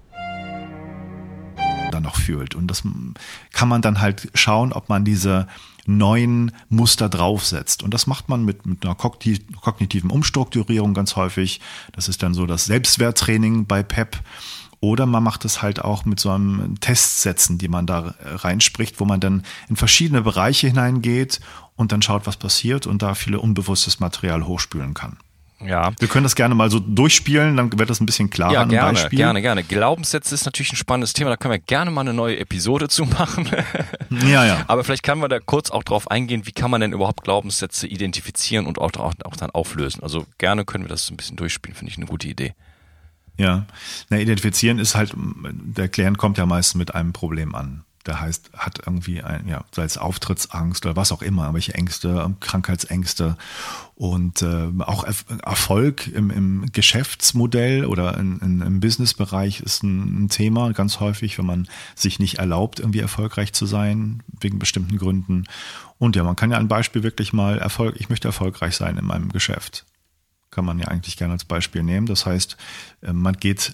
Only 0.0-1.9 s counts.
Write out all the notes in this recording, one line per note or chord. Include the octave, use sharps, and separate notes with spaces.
F#2 D#3 F#3 F5
D#2 C#3 E3 G3 G5